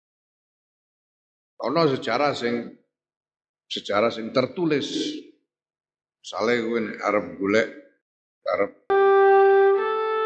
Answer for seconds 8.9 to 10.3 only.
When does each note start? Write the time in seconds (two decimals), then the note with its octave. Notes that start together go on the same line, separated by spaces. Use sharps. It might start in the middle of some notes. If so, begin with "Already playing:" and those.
Already playing: G4
9.77 A4